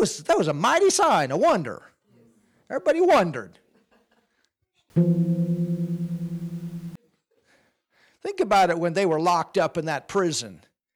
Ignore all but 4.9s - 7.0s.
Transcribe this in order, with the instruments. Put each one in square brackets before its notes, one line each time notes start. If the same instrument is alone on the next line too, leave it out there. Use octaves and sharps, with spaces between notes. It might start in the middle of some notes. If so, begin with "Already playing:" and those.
[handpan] E3 F3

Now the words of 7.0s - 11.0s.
Think about it when they were locked up in that prison